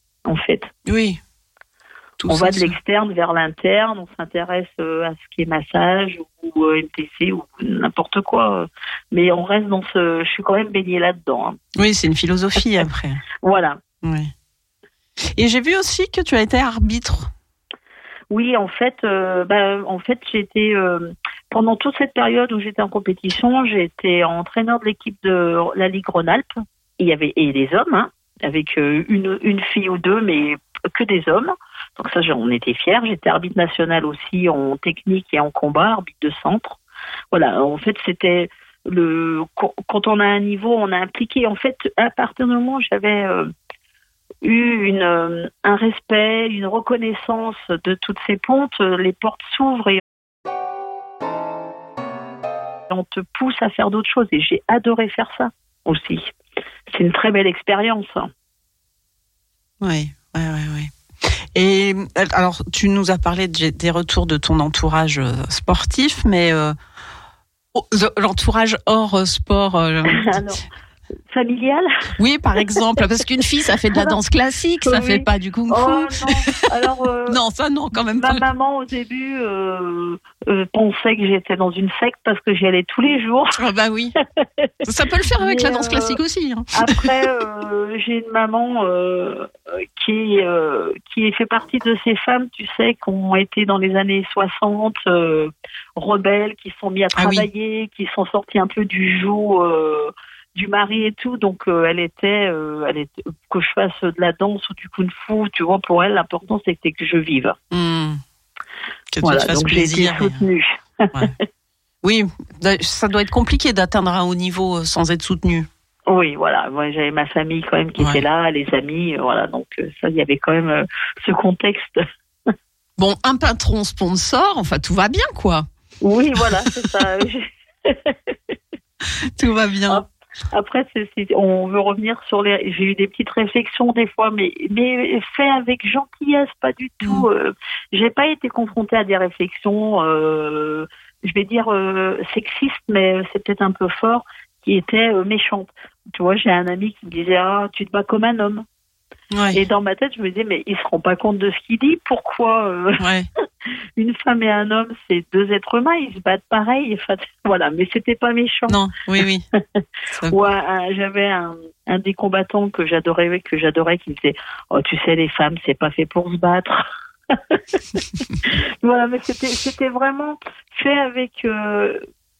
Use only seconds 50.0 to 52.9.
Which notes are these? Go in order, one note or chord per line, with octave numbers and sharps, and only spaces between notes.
G4 B4 C#5 F#5 G5
E3 C#4 D#4 A4 C5 A#5
C3 A#3 B3 C#5
A4 C5 D#5 F5 G5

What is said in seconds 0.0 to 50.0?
en fait. Oui. Tout on va de l'externe vers l'interne, on s'intéresse euh, à ce qui est massage ou euh, MTC ou n'importe quoi. euh. Mais on reste dans ce... Je suis quand même baignée là-dedans. hein. Oui, c'est une philosophie après. Voilà. Oui. Et j'ai vu aussi que tu as été arbitre. Oui, en fait, euh, bah, en fait, j'étais euh, pendant toute cette période où j'étais en compétition, j'étais entraîneur de l'équipe de la Ligue Rhône-Alpes. Il y avait et des hommes, hein, avec euh, une une fille ou deux, mais que des hommes. Donc ça, j'en étais fière. J'étais arbitre national aussi en technique et en combat, arbitre de centre. Voilà, en fait, c'était le quand- on a un niveau, on a impliqué. En fait, à partir du moment où j'avais euh, eu euh, un respect, une reconnaissance de toutes ces pontes, euh, les portes s'ouvrent et